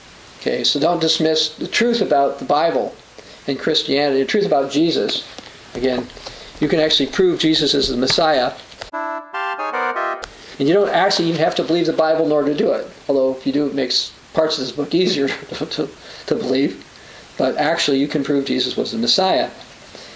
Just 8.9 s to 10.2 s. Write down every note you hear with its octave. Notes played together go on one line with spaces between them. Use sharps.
D4 E4
G4 F5 A5 C6
D#4 G#4 C#5 G#5
B3 A#4 C5 D5 F#5
F4 G4 D#5 E5